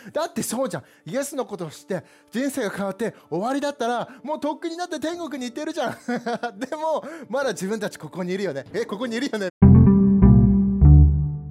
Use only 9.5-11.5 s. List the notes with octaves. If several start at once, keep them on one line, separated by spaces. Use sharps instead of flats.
F1 F2 C3 G3
A3
G3
C2 A#2 G3
D2 D3